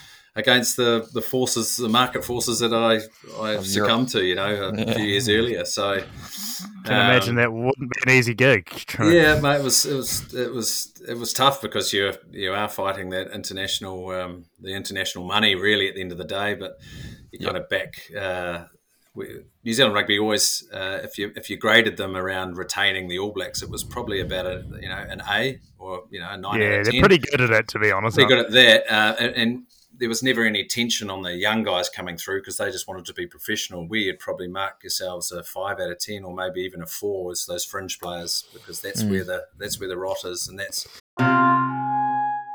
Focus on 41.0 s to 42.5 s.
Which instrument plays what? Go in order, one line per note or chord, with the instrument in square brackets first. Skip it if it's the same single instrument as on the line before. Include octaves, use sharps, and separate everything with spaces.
[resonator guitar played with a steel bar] C3 [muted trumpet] F4
[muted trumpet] G#5